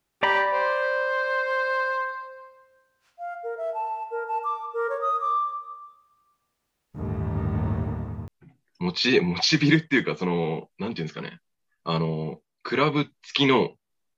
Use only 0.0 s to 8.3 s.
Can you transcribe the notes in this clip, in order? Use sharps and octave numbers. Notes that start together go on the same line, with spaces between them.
G4 D5 A#5 B5
C5
F5
A#4
E5
A5
A#4
A5
D6
A#4
C#5
D#6
D6
G1 D#2 A2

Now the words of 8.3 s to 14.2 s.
持ち、持ちビルっていうか、その、なんていうんですかね、あの、クラブ付きの、